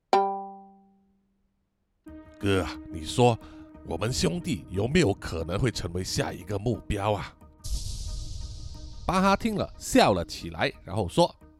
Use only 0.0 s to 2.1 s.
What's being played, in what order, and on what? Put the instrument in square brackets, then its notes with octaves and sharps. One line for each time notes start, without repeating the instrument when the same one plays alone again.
[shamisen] G3 G5